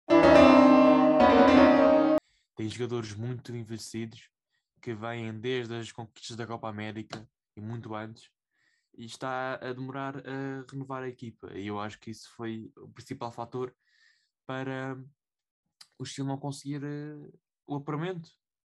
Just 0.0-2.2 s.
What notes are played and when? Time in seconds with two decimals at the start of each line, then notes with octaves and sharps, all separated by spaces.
0.10 E3 D4 E4
0.23 C#4 D#4
0.34 C4 D4
0.47 D#3
0.84 D#3
1.20 D3 B3 C#4
1.29 A#3 C4
1.38 B3 C#4
1.48 C4 D4
1.56 D#3 C#4 D#4